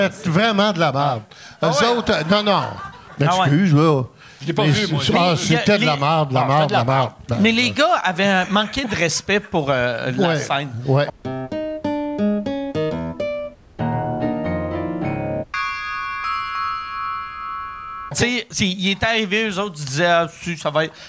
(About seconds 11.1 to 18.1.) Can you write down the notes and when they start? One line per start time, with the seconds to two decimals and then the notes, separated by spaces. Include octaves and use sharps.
11.25 C3
11.52 D#4
11.84 D4
12.18 G#3
12.46 C#4
12.75 D#3
12.91 E2
13.20 D5
13.79 D#1 A#2 A#3 F#5 A#5
13.92 B2
14.20 A#3 D4 D#4 A#4
14.44 F2 C6 D#6 A#6 C#7
14.71 E4 F4 D5
15.01 C#2 G#2 A#3 C4 C#7 D#7
15.54 C#6 D#6 F#6 G#6 C7 D7
16.24 C#6 E6
16.55 C#6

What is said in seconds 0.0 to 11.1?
c'était vraiment de la merde. Eux ouais? autres, euh, non, non. Ah ouais. Excuse, là. Je l'ai pas Mais vu, moi. c'est- ah, C'était de la merde, de la Ah, merde, de la merde. Ben, Mais les gars avaient manqué de respect pour euh, la Ouais, scène. ouais.